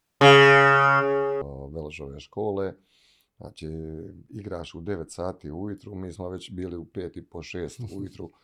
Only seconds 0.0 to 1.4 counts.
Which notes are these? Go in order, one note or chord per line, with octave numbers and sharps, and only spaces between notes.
C#3